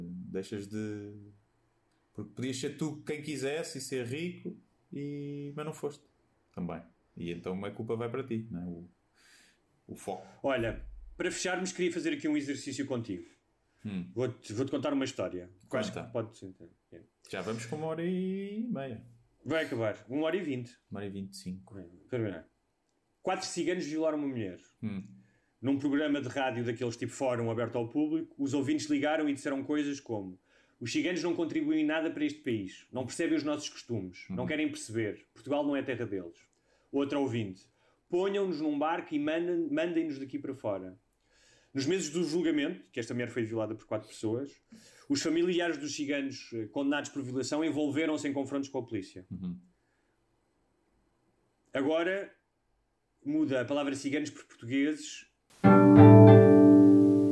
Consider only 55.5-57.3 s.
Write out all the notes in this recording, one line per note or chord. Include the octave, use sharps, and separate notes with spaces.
B2 G3 D4 G4
A2 A3 D4 G4
D4 G4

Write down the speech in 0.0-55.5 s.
deixas de. Porque podias ser tu quem quisesse e ser rico, e... mas não foste também. E então a culpa vai para ti, não é? o, o foco. Olha, para fecharmos, queria fazer aqui um exercício contigo. Vou-te vou-te contar uma história. acho que pode ser- é. Já vamos com uma hora e meia. Vai acabar. Uma hora e vinte. Uma hora e vinte e cinco. Terminar. Quatro ciganos violaram uma mulher. Hum. Num programa de rádio daqueles tipo fórum aberto ao público, os ouvintes ligaram e disseram coisas como os ciganos não contribuem em nada para este país, não percebem os nossos costumes, não querem perceber, Portugal não é terra deles. Outra ouvinte, ponham-nos num barco e mandem- mandem-nos daqui para fora. Nos meses do julgamento, que esta mulher foi violada por quatro pessoas, os familiares dos ciganos eh, condenados por violação envolveram-se em confrontos com a polícia. Agora muda a palavra ciganos por portugueses